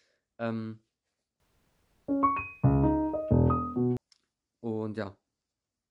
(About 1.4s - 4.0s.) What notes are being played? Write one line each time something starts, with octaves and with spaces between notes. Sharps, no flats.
C#4
C#6
D#7
C#2
D#4
D#5
E1
D#6
B2